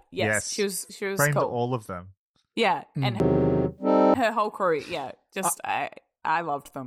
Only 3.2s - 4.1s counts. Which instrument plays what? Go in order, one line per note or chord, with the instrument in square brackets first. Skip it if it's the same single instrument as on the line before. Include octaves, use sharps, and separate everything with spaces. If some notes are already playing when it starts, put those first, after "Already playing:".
Already playing: [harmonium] E2 C3 D#3 F#3
G3 C4 D#4 A4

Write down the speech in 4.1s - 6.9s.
her whole crew. Yeah. Just I. I loved them.